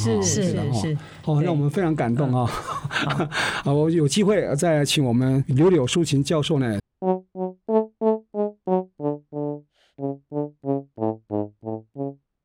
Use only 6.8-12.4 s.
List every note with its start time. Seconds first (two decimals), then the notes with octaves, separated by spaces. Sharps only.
7.03 F#3
7.36 F#3
7.69 A3
8.02 A3
8.35 G#3
8.67 F#3
9.01 D3
9.33 D3
9.99 C#3
10.32 D3
10.65 C#3
10.98 A2
11.31 G#2
11.64 A2
11.97 C#3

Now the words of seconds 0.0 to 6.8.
是是是，好，让我们非常感动啊！啊，我有机会再请我们柳柳淑琴教授呢。